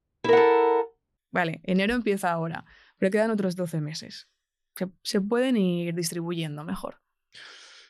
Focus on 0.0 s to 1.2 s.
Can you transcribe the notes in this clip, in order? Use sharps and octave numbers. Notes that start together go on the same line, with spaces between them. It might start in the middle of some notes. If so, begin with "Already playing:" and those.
E4 A4 A#4 F#5